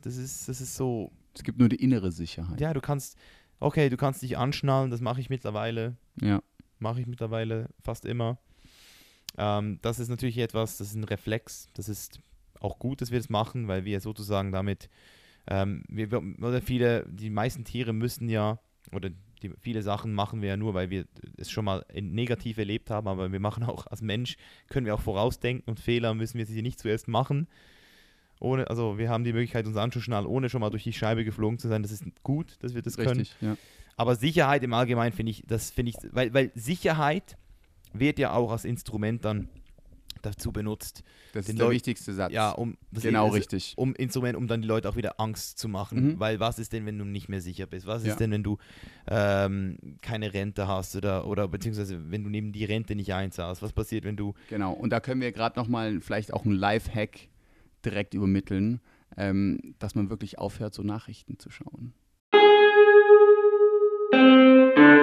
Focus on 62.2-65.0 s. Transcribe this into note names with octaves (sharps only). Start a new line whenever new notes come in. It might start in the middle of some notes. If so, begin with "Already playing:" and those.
G#4
C4
D3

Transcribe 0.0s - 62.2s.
Das ist, das ist so, Es gibt nur die innere Sicherheit. ja, du kannst, okay, du kannst dich anschnallen, das mache ich mittlerweile, Ja. mache ich mittlerweile fast immer. Ähm, das ist natürlich etwas, das ist ein Reflex, das ist auch gut, dass wir das machen, weil wir sozusagen damit, ähm, wir, oder viele, die meisten Tiere müssen ja, oder die, viele Sachen machen wir ja nur, weil wir es schon mal negativ erlebt haben, aber wir machen auch als Mensch, können wir auch vorausdenken und Fehler müssen wir sie nicht zuerst machen. Ohne, also wir haben die Möglichkeit, uns anzuschnallen, ohne schon mal durch die Scheibe geflogen zu sein. Das ist gut, dass wir das können. Richtig, ja. Aber Sicherheit im Allgemeinen finde ich, das finde ich, weil, weil Sicherheit wird ja auch als Instrument dann dazu benutzt. Das ist der Leut- wichtigste Satz. Ja, um genau das- richtig. Um Instrument, um dann die Leute auch wieder Angst zu machen. Mhm. Weil was ist denn, wenn du nicht mehr sicher bist? Was ist Ja. denn, wenn du ähm, keine Rente hast oder, oder beziehungsweise wenn du neben die Rente nicht einzahlst? Was passiert, wenn du Genau, und da können wir gerade nochmal vielleicht auch einen Live-Hack direkt übermitteln, ähm, dass man wirklich aufhört, so Nachrichten zu schauen.